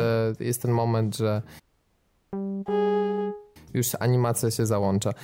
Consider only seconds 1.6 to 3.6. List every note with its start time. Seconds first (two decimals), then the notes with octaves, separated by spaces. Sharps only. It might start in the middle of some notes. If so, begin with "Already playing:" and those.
2.33 G3
2.68 G3 G#4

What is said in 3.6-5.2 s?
już animacja się załącza.